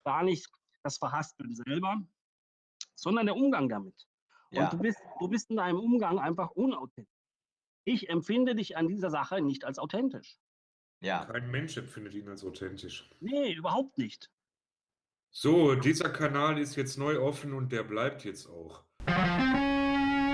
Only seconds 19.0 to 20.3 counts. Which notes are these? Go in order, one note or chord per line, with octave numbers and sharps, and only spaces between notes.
F3
F#3
F3
C4
C#4